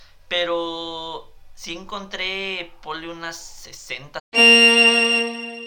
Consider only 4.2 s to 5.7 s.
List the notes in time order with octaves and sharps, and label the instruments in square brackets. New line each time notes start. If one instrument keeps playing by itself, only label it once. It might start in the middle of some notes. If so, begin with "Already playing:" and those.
[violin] A#3 F7